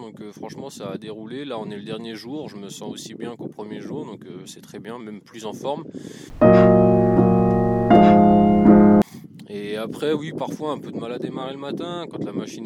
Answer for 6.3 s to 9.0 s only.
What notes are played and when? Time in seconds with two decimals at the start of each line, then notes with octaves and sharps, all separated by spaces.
6.41 A#2 F#3 D#5
7.16 A#2 F#3
7.90 G#2 F3 G#3 F5
8.65 G#2 F3 G#3